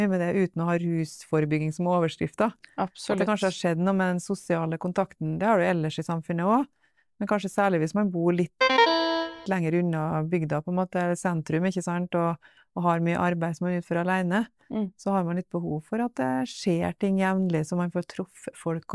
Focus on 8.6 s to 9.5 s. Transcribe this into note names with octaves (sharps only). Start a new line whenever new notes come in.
C5
C4
A#4
E4